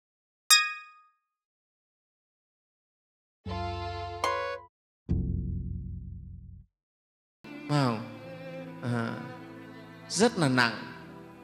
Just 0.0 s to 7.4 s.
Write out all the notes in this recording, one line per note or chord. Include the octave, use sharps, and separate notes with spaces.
D#6 G#6 A#6 D#7
C#2 F#2 F4 A4
B4 C#5 B5 C6
F#1 C2 F2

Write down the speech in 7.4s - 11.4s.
vào à, rất là nặng.